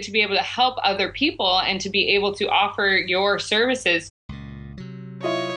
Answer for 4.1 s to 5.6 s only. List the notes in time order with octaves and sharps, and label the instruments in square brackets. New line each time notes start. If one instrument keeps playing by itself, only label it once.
[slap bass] C#2 A#2
C3 F#3
[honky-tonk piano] E4 F4 D#5 [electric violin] C#5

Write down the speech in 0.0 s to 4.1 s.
to be able to help other people and to be able to offer your services